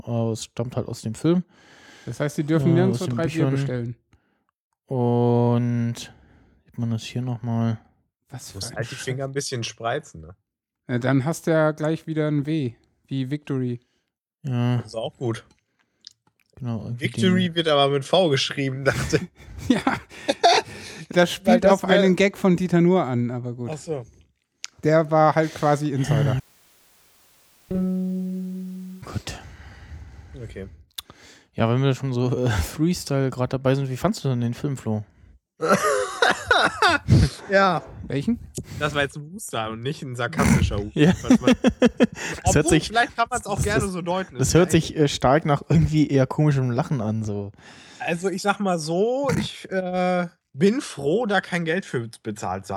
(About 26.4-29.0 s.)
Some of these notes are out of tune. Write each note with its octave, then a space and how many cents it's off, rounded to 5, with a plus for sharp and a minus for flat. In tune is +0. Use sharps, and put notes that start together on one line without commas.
F#3 +5